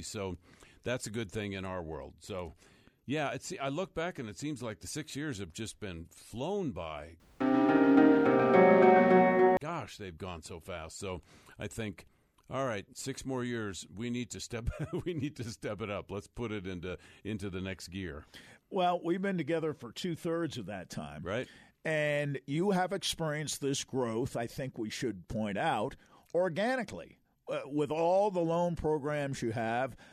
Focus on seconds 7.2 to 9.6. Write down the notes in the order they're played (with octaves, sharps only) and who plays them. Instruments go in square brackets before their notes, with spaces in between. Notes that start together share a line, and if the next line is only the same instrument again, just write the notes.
[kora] C3 [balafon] C4 D4
[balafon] C#4 D#4
[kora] D#3 [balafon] C#4
[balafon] C4
[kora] D#3 [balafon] A#3
[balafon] A#3
[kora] C3 [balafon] B3
[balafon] A#3
[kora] F#3 [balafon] G#3
[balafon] A3
[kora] F#3 [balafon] A#3
[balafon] B3
[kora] F#3
F#3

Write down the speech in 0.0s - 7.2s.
So that's a good thing in our world. So. Yeah, it's. I look back and it seems like the six years have just been flown by.